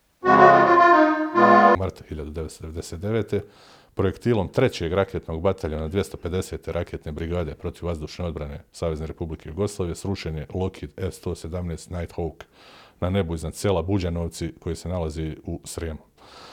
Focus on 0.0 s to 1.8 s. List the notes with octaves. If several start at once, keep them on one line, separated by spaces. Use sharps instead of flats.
F2 C#3 G#3 F#4
F#4
F4
F4
F4
D#4
A#2 G#3 B3 F4